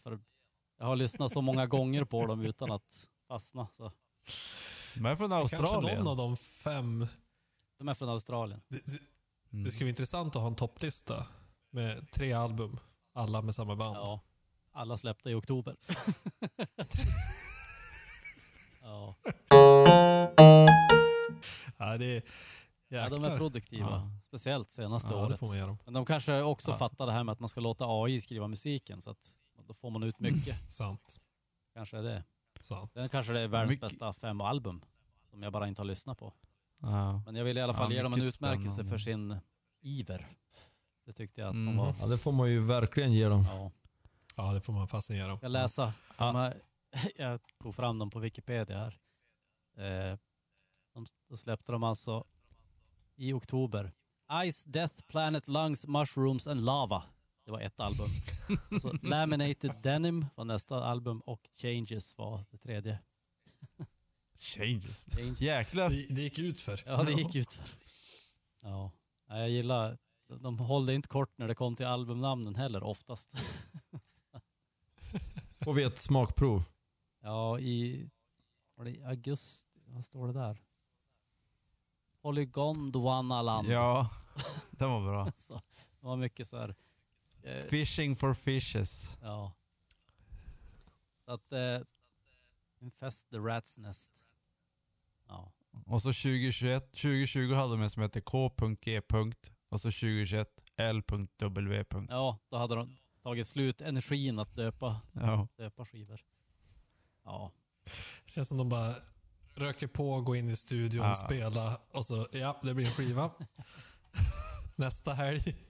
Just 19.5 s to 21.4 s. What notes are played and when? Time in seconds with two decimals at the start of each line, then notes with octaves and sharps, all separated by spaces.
19.51 C#3
19.86 F3
20.38 D#3
20.68 G#5
20.90 A#4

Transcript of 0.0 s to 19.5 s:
För jag har lyssnat så många gånger på dem utan att fastna. Så. De är från Kanske Australien. någon av de fem. De är från Australien. Det, det, det skulle vara intressant att ha en topplista med tre album. Alla med samma band. Ja, alla släppta i oktober. ja.